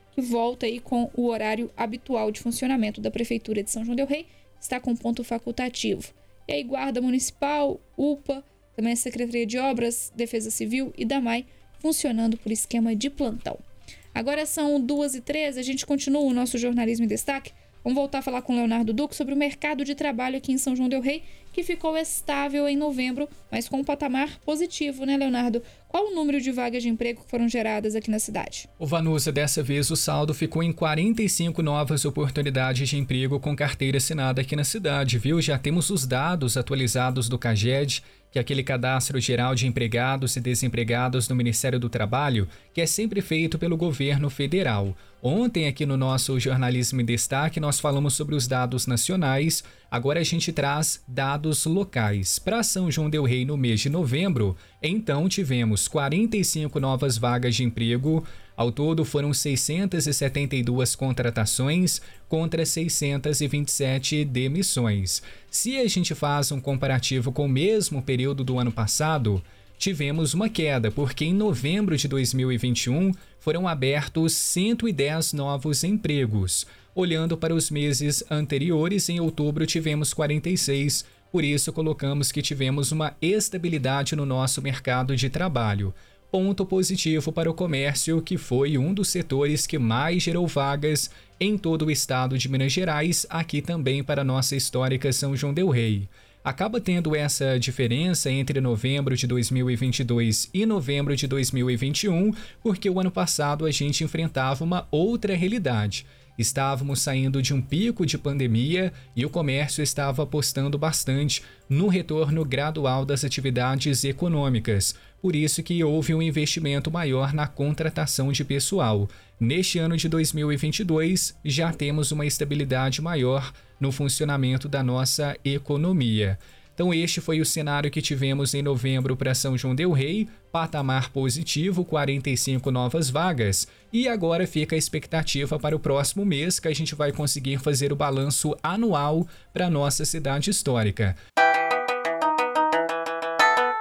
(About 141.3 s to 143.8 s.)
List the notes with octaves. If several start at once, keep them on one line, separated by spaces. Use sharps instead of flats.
E3 G4
E3
B3
B3
E3
D#4
B3
D#4
E3
E3
E3
E3
B3 A4
B3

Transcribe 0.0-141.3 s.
que volta aí com o horário habitual de funcionamento da prefeitura de São João del Rei, está com ponto facultativo. E aí, Guarda Municipal, UPA, também a Secretaria de Obras, Defesa Civil e DAMAI funcionando por esquema de plantão. Agora são duas e três, a gente continua o nosso jornalismo em destaque Vamos voltar a falar com Leonardo Duque sobre o mercado de trabalho aqui em São João del Rei, que ficou estável em novembro, mas com um patamar positivo, né, Leonardo? Qual o número de vagas de emprego que foram geradas aqui na cidade? O Vanusa, dessa vez o saldo ficou em 45 novas oportunidades de emprego com carteira assinada aqui na cidade, viu? Já temos os dados atualizados do CAGED que é aquele cadastro geral de empregados e desempregados do Ministério do Trabalho, que é sempre feito pelo governo federal. Ontem, aqui no nosso Jornalismo em Destaque, nós falamos sobre os dados nacionais, agora a gente traz dados locais. Para São João Del Rei, no mês de novembro, então tivemos 45 novas vagas de emprego, ao todo, foram 672 contratações contra 627 demissões. Se a gente faz um comparativo com o mesmo período do ano passado, tivemos uma queda, porque em novembro de 2021 foram abertos 110 novos empregos. Olhando para os meses anteriores, em outubro tivemos 46, por isso colocamos que tivemos uma estabilidade no nosso mercado de trabalho ponto positivo para o comércio, que foi um dos setores que mais gerou vagas em todo o estado de Minas Gerais, aqui também para nossa histórica São João del Rei. Acaba tendo essa diferença entre novembro de 2022 e novembro de 2021, porque o ano passado a gente enfrentava uma outra realidade. Estávamos saindo de um pico de pandemia e o comércio estava apostando bastante no retorno gradual das atividades econômicas. Por isso que houve um investimento maior na contratação de pessoal. Neste ano de 2022, já temos uma estabilidade maior no funcionamento da nossa economia. Então, este foi o cenário que tivemos em novembro para São João Del Rei, patamar positivo, 45 novas vagas. E agora fica a expectativa para o próximo mês que a gente vai conseguir fazer o balanço anual para nossa cidade histórica.